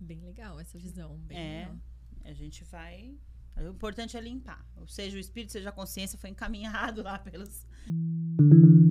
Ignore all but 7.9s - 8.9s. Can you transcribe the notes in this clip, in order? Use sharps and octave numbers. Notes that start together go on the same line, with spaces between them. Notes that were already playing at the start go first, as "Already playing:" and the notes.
Already playing: E3
D3
E3
D3